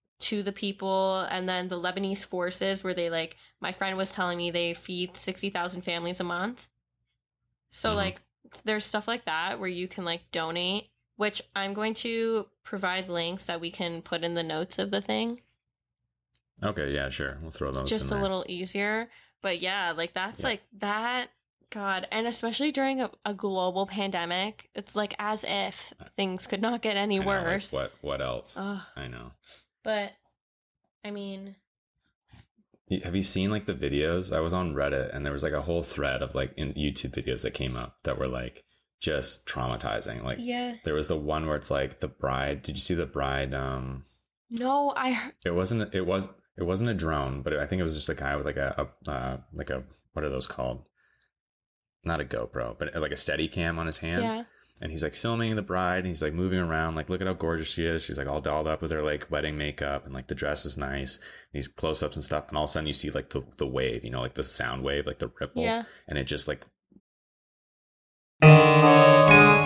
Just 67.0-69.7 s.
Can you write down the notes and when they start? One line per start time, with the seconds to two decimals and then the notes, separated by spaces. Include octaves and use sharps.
68.43 D3 D#3
68.82 D3 C#5 D#5
69.28 D3 G#3 G#5 C#6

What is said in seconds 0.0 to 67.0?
to the people and then the Lebanese forces where they like my friend was telling me they feed 60,000 families a month. So Mhm. like there's stuff like that where you can like donate which I'm going to provide links that we can put in the notes of the thing Okay, yeah, sure. We'll throw those just a there. little easier. But yeah, like that's Yeah. like that. God, and especially during a, a global pandemic, it's like as if things could not get any know, like, worse. what what else? Ugh. I know. but I mean, Have you seen like the videos? I was on Reddit and there was like a whole thread of like in YouTube videos that came up that were like just traumatizing. Like yeah. there was the one where it's like the bride. Did you see the bride? Um, No, I heard. it wasn't. It was. It wasn't a drone, but I think it was just a guy with like a, a uh, like a what are those called? Not a GoPro, but like a steady cam on his hand. Yeah. and he's like filming the bride and he's like moving around like look at how gorgeous she is she's like all dolled up with her like wedding makeup and like the dress is nice And these close-ups and stuff and all of a sudden you see like the, the wave you know like the sound wave like the ripple Yeah. and it just like